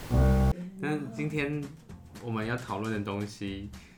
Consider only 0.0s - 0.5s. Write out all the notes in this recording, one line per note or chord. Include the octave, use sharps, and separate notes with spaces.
C2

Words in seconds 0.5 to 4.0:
那今天我们要讨论的东西，